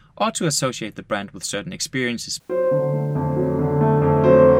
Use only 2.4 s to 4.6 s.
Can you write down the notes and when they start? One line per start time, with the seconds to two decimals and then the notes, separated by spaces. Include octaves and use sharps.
2.49 F#3 C5
2.71 D3
2.93 A3
3.15 F2
3.36 F#3
3.58 D3
3.81 A3
4.02 F2
4.24 F#3 C5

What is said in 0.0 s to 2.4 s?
or to associate the brand with certain experiences,